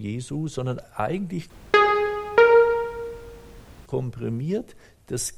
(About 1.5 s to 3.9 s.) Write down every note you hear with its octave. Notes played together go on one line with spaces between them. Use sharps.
G#4
A#4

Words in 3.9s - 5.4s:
komprimiert, das